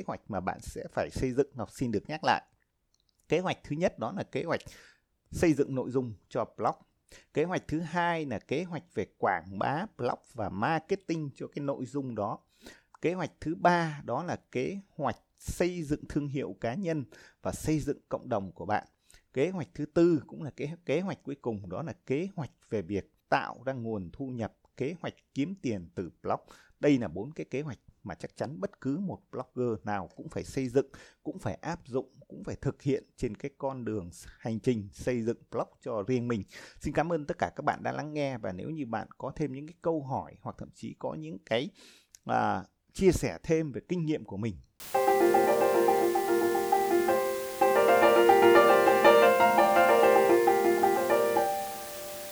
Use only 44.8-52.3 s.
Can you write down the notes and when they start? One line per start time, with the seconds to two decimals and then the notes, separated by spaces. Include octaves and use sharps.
44.94 G4 C5
45.07 G4
45.20 F4 A#4
45.34 G4 C5
45.47 A#4 D5
45.61 G4 C5
45.74 F4 A#4
45.88 G4
46.01 F4
46.15 G4
46.28 F4 A#4
46.41 F4 A#4
46.54 G4
46.72 G4
46.91 F4
47.08 G4 C5
47.61 G4 C5
47.76 A#4 D5
47.88 C5 F5
48.02 A#4 D5
48.15 F4 A#4
48.29 G4
48.42 F4 A#4
48.55 A#4 D5
48.69 G4 C5
48.86 G4 C5
49.05 A#4 D5
49.22 C5 F5
49.40 F5 A#5
49.58 D5 G5
49.76 C5 F5
49.89 A#4 D5
50.03 G4 C5
50.15 G4
50.29 F4 A#4
50.47 G4
50.64 F4
50.78 F4
50.83 G4
50.96 G4 C5
51.10 A#4 D5
51.36 D5 G5